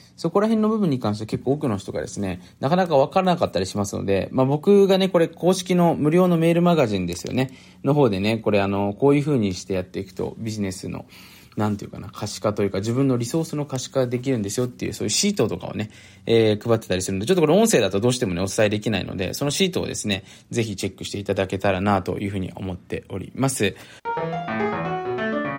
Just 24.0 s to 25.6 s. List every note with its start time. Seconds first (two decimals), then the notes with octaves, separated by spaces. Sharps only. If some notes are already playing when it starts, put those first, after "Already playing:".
24.05 A#4
24.17 E3
24.32 F5
24.48 A2
24.60 G#4
24.73 E2
24.85 F#4
25.05 B2
25.18 A3
25.32 D4
25.45 C#3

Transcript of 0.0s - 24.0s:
そこら辺の部分に関して結構多くの人がですね、なかなかわからなかったりしますので、まあ僕がね、これ公式の無料のメールマガジンですよね。の方でね、これあの、こういう風にしてやっていくとビジネスのなんていうかな、可視化というか自分のリソースの可視化できるんですよっていう、そういうシートとかをね、えー、配ってたりするので、ちょっとこれ音声だとどうしてもね、お伝えできないので、そのシートをですね、ぜひチェックしていただけたらなというふうに思っております。